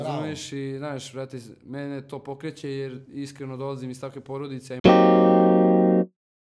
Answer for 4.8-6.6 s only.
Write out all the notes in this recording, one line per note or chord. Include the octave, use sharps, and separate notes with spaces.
F#3 A#3 C4 D#4 G4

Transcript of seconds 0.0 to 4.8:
razumeš, i, znaš, brate, mene to pokreće jer iskreno dolazim iz takve porodice, a i